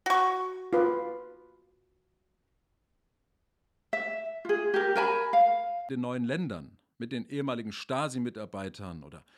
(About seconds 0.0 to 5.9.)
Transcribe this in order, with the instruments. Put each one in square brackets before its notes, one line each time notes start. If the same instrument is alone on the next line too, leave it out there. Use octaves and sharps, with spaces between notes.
[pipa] F#4 C#6
[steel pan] F4 B4
[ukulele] E5
F4 G#4
G4 A#4
A#4 G#5 A5 B5
F5